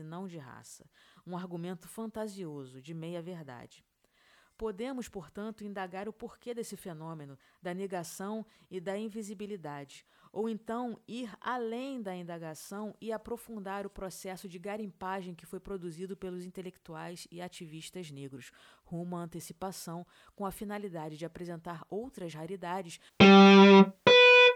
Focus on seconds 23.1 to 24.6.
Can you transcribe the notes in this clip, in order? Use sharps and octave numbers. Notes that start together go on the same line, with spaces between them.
G3
B4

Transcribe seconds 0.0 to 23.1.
e não de raça, um argumento fantasioso, de meia-verdade. Podemos, portanto, indagar o porquê desse fenômeno, da negação e da invisibilidade, ou então ir além da indagação e aprofundar o processo de garimpagem que foi produzido pelos intelectuais e ativistas negros, rumo à antecipação, com a finalidade de apresentar outras raridades